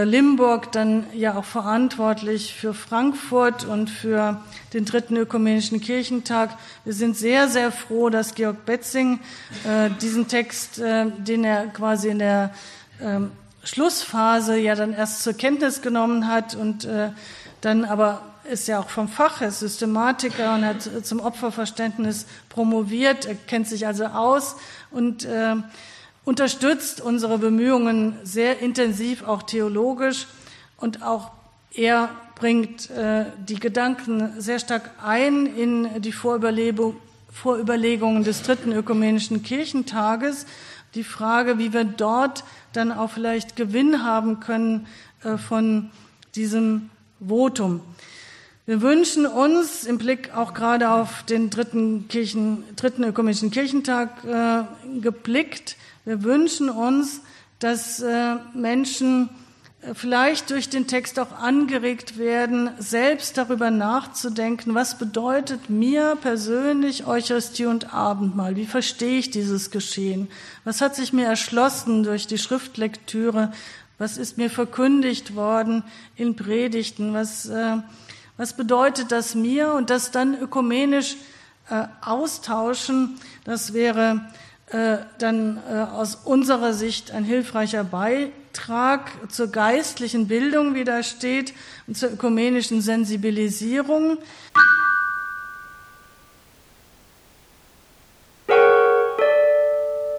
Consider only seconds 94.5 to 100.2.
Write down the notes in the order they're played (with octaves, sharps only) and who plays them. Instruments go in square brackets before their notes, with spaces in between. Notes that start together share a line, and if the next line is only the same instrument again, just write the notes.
[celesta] D6 F#6 G6
[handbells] G#4 A#4 C#5 F#5 G5 C#6
A4 D5